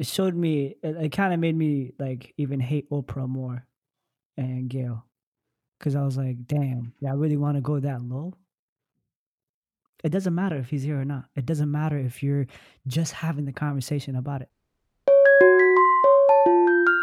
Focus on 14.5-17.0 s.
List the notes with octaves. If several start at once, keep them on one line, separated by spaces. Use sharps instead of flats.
C#5
G#6
F#4
B6
C6
C#5
A5
F4
G6
F6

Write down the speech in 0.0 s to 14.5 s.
it showed me it, it kind of made me like even hate oprah more and gayle because i was like damn yeah i really want to go that low? It doesn't matter if he's here or not. It doesn't matter if you're just having the conversation about it.